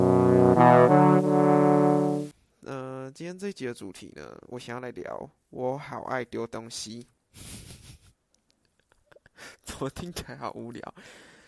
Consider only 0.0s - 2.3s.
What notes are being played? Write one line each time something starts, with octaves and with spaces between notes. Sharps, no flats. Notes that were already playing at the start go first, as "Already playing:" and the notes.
Already playing: F#2 B2
B2 E3
D3 F#3
D3 F#3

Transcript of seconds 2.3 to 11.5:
呃，今天这一集的主题呢，我想要来聊，我好爱丢东西。怎么听起来好无聊？